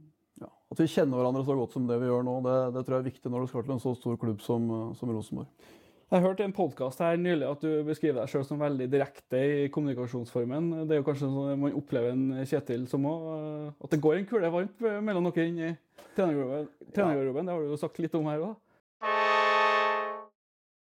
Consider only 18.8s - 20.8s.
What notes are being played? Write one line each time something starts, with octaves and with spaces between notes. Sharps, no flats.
A3 G#4 C5 D#5 A5 C#6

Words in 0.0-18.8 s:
At vi kjenner hverandre så godt som det vi gjør nå. Det, det tror jeg er viktig når du skal til en så stor klubb som, eh, som Rosenborg. Jeg hørte i en podkast her nylig at du beskriver deg selv som veldig direkte i kommunikasjonsformen. Det er jo kanskje sånn man opplever en Kjetil som òg. At det går en kule varmt mellom dere inn i trenergarderoben. Det har du jo sagt litt om her òg.